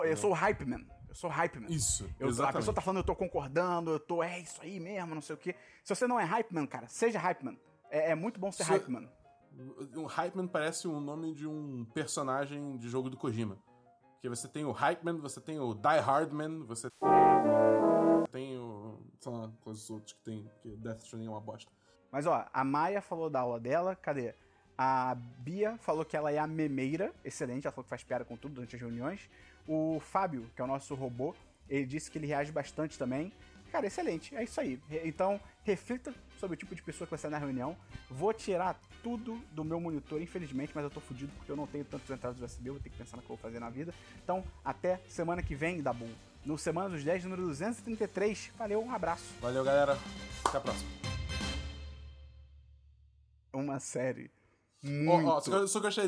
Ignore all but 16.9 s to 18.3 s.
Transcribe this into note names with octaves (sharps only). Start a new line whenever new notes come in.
D2 C#3 F#3 A#3 D#4 G4
A2 D4
E3 G#3 A#3 D4 E4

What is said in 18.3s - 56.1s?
tem o. sei lá, coisas outras que tem. Porque Death Stranding é uma bosta. Mas ó, a Maia falou da aula dela, cadê? A Bia falou que ela é a memeira, excelente, ela falou que faz piada com tudo durante as reuniões. O Fábio, que é o nosso robô, ele disse que ele reage bastante também. Cara, excelente. É isso aí. Então, reflita sobre o tipo de pessoa que você é na reunião. Vou tirar tudo do meu monitor, infelizmente, mas eu tô fudido porque eu não tenho tantas entradas USB, vou ter que pensar no que eu vou fazer na vida. Então, até semana que vem, Dabu. No Semana dos 10, número 233. Valeu, um abraço. Valeu, galera. Até a próxima. Uma série. Muito... Oh, oh, só, só gostaria